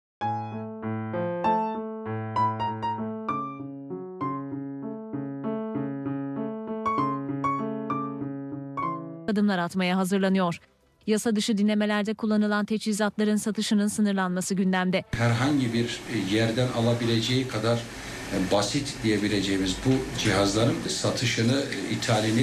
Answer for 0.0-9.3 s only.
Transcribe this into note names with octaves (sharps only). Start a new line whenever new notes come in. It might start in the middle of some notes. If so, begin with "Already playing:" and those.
A2 G#5
A3
A2
F3
A3 A5
A3
A2
A2 B5
A#5
A2
A#5
A3
C#3 D6
C#3
F#3
C#3 C6
C#3
A3
C#3
A3
C#3
C#3
A3
A3
C#6
C#3 C6
C#3
C#6
A3
C#3 D6
C#3
C#3
C#6
E3 C6